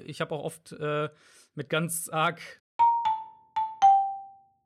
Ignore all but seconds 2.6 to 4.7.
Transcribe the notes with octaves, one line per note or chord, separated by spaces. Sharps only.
A#5
A5
A5
G5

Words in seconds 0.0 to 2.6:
Ich habe auch oft äh, mit ganz arg